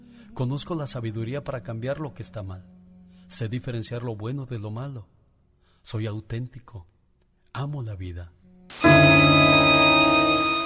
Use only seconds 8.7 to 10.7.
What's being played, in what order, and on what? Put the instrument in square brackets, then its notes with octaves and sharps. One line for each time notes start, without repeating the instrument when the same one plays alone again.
[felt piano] F#1 D2 D3 [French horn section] D#3 C#4 D#4 [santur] E4 [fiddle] D#6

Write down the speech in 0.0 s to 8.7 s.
Conozco la sabiduría para cambiar lo que está mal. Sé diferenciar lo bueno de lo malo. Soy auténtico. Amo la vida.